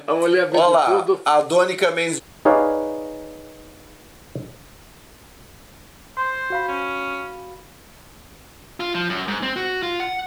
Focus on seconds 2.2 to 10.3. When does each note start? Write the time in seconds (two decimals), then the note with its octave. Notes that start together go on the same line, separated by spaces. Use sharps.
2.45 D#4 G#4 B4 C#5 D5 F5
6.17 C5 C6
6.50 F#4 F5 B5
6.68 C#4
8.80 F4
8.95 F3
9.09 F#2
9.28 G#2
9.42 C4
9.56 F#4
9.83 F4
10.00 F#5